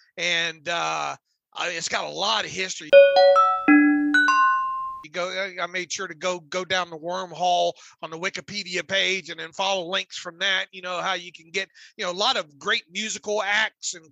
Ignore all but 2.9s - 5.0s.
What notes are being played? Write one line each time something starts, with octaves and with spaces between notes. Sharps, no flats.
C#5
F#5
E6
D4
F#6
C6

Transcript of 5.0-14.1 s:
You go, I made sure to go go down the wormhole on the Wikipedia page and then follow links from that. You know how you can get, you know, a lot of great musical acts and